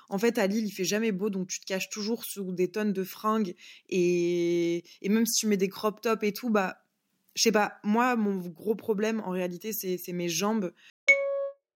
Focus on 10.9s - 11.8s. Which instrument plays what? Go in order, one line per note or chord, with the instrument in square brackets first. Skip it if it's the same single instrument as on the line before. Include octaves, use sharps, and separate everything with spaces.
[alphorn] C#5 [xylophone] C#7